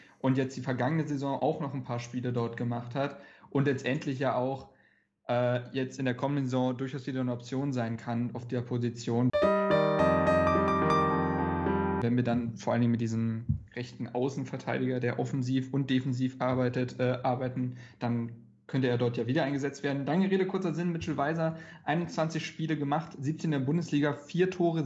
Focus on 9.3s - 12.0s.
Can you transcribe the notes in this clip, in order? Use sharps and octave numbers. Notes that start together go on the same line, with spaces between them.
D5
G3 D#5
D#3 D5
F2 D#5
F2 D#5
D6
G3
D6
D#3
D6
F2
F2
G3